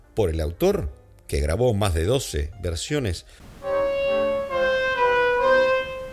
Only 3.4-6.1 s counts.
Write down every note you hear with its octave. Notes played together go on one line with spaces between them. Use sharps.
C4 D#4 G4 C#5
A3 D4 G4
G#3 C4 F4 C5
C4 E4 G4 B4
B3 D#4 F#4 C5